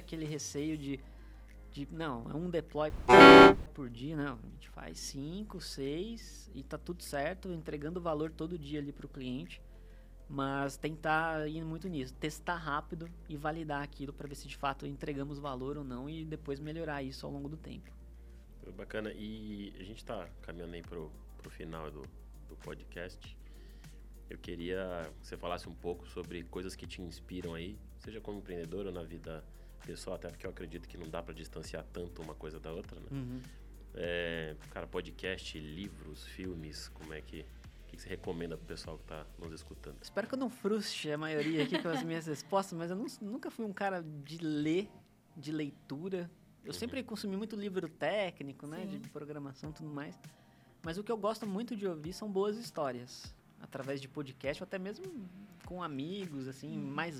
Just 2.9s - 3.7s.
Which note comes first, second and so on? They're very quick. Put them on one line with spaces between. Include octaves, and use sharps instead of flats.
B2 G3 E3 C#4 G2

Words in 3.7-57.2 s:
por dia, não. A gente faz cinco, seis e tá tudo certo, entregando valor todo dia ali para o cliente. Mas tentar ir muito nisso, testar rápido e validar aquilo para ver se de fato entregamos valor ou não e depois melhorar isso ao longo do tempo. Bacana. E a gente está caminhando aí pro, pro final do, do podcast. Eu queria que você falasse um pouco sobre coisas que te inspiram aí, seja como empreendedor ou na vida pessoal, até porque eu acredito que não dá para distanciar tanto uma coisa da outra, né? Uhum. É, cara, podcast, livros, filmes, como é que o que você recomenda pro pessoal que tá nos escutando? Espero que eu não frustre a maioria aqui com as minhas respostas, mas eu não, nunca fui um cara de ler, de leitura. Eu uhum. sempre consumi muito livro técnico, né? Sim. De programação e tudo mais. Mas o que eu gosto muito de ouvir são boas histórias. Através de podcast, ou até mesmo com amigos, assim, uhum. mais